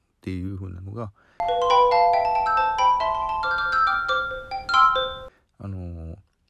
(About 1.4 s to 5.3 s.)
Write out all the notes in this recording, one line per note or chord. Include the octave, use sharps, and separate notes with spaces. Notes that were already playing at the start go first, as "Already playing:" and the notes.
Already playing: F5 A5
B4
C6
B4 G5 B5
F5 A5
E5 G5
A5
G5 A5
E6 G6
C5 A5
C5 G5 B5
E5 A5 C6
A5 C6
G5
A5 C6
C5 D6 F6
G6
D6 F6
C5
E6 G6
G5 D6 F6
C5 D6 F6
C5
G5
F6
G5 C6 E6
C5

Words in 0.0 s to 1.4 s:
ていう風なのが